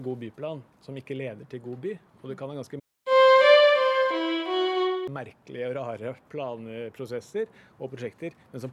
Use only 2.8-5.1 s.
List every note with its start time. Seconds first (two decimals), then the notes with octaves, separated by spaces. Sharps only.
3.08 C5
3.44 D5
3.78 C5
4.13 E4
4.48 F#4